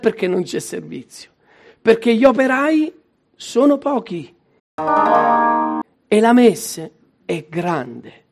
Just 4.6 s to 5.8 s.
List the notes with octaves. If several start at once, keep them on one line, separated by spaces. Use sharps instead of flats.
D#3
D4
G#3
A#3
D#3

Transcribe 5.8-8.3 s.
e la messe è grande